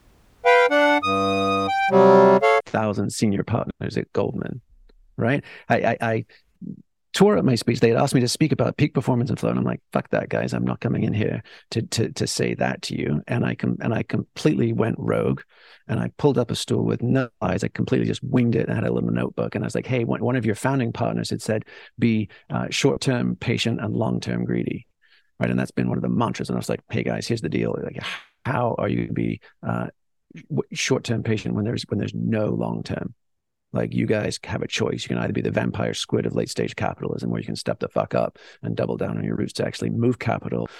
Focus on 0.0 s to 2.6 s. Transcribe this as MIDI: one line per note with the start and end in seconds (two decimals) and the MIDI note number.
0.45 0.66 71
0.45 0.66 77
0.45 0.66 79
0.70 0.98 62
0.70 0.98 78
1.03 1.67 43
1.03 1.67 87
1.68 1.89 79
1.91 2.37 48
1.91 2.37 54
1.91 2.37 55
2.42 2.58 69
2.42 2.58 73
2.42 2.58 77